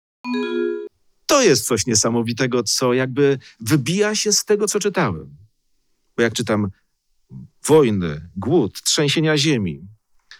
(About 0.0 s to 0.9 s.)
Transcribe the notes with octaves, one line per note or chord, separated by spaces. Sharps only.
B3
G#4
F4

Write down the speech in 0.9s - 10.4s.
To jest coś niesamowitego, co jakby wybija się z tego, co czytałem. Bo jak czytam wojny, głód, trzęsienia ziemi,